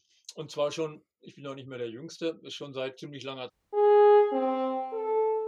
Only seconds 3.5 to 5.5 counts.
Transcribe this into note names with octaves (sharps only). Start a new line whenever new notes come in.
G#4
C4
A4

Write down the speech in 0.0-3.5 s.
Und zwar schon, ich bin noch nicht mehr der Jüngste, ist schon seit ziemlich langer